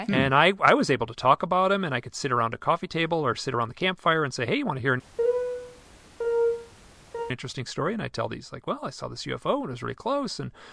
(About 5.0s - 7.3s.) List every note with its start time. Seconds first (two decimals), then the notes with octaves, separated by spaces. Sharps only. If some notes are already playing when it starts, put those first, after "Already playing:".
5.19 A#4
5.25 B4
6.20 A#4
7.14 A#4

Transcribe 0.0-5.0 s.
Hmm. And I, I was able to talk about them, and I could sit around a coffee table or sit around the campfire and say, "Hey, you want to hear an